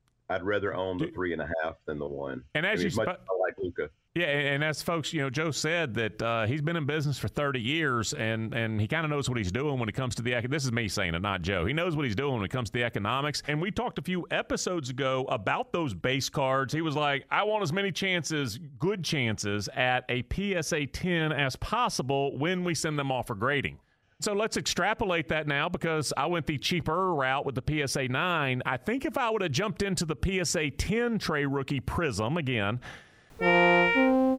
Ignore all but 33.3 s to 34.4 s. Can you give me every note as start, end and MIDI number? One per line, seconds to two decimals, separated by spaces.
33.41 33.86 53
33.41 34.10 70
33.96 34.34 60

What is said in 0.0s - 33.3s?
I'd rather own the three and a half than the one. And as I mean, you as sp- as I like Luka. Yeah, and as folks, you know, Joe said that uh, he's been in business for 30 years, and and he kind of knows what he's doing when it comes to the. This is me saying it, not Joe. He knows what he's doing when it comes to the economics. And we talked a few episodes ago about those base cards. He was like, "I want as many chances, good chances, at a PSA 10 as possible when we send them off for grading." So let's extrapolate that now because I went the cheaper route with the PSA 9. I think if I would have jumped into the PSA 10 Trae rookie Prizm again,